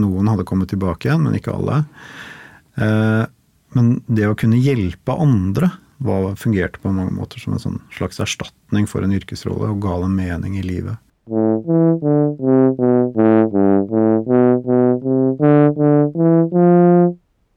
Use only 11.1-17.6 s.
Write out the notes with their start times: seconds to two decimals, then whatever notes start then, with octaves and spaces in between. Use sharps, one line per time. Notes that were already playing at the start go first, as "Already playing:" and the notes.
11.29 A2
11.67 E3
12.03 D3
12.42 C3
12.79 B2
13.17 A2
13.54 G2
13.91 A2
14.28 B2
14.67 B2
15.04 C3
15.41 D3
15.78 D3
16.17 E3
16.54 F3